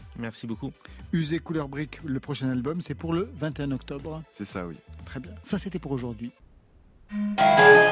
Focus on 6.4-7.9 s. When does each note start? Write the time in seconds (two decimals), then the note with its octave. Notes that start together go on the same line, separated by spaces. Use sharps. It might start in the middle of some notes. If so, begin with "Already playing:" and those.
7.10 G#3
7.38 D#3 F#3 E4 F5
7.57 F3 D4 G#4 G#5
7.75 D#5